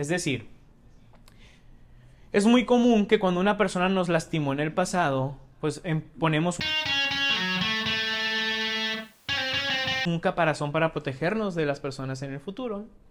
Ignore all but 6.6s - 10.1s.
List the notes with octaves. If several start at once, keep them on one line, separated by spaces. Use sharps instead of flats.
D#4
C#4
C#4
A3
F#3
A3
A3
C#4
C4
C#4
C4
C4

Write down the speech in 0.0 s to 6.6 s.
Es decir, es muy común que cuando una persona nos lastimó en el pasado, pues em, ponemos